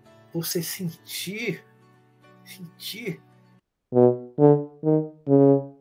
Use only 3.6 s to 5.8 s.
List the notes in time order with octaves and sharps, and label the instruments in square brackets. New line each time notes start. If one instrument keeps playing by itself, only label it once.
[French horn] B2
D3
D#3
C#3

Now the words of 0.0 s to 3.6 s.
você sentir, sentir